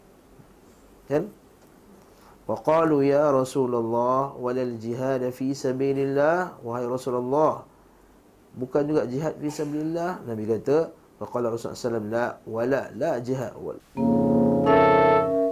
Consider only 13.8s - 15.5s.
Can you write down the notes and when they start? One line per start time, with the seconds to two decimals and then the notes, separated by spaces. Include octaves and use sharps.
13.97 F2 G#2 C#3 A#3
14.66 C#4 A4 A#4 E5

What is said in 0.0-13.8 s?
Kan? Wa qalu ya Rasulullah walal jihad fi sabilillah wahai Rasulullah bukan juga jihad fi sabilillah. Nabi kata faqala Rasulullah sallallahu la wala la jihad